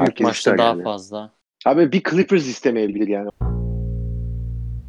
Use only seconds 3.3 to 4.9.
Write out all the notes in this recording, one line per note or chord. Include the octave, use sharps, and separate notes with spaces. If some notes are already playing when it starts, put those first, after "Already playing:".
A#1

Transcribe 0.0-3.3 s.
Herkes maçta daha yani. fazla. Abi bir Clippers istemeyebilir yani.